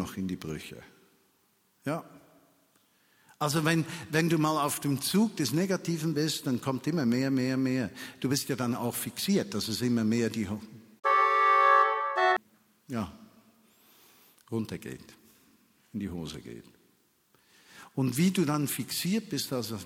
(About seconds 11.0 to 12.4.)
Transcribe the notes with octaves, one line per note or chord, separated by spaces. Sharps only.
G4 A4 C#5
F#4 E5 A5